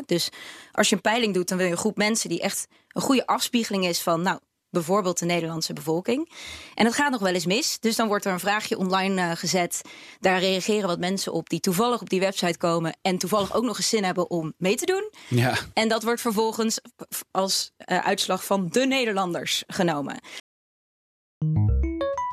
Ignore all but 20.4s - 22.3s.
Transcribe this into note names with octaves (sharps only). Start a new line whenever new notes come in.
D#3
G#2
C2
E4
C#5
B5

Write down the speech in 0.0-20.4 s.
Dus als je een peiling doet, dan wil je een groep mensen die echt een goede afspiegeling is van, nou, bijvoorbeeld de Nederlandse bevolking. En het gaat nog wel eens mis. Dus dan wordt er een vraagje online uh, gezet. Daar reageren wat mensen op die toevallig op die website komen. En toevallig ook nog eens zin hebben om mee te doen. Ja. En dat wordt vervolgens als uh, uitslag van de Nederlanders genomen.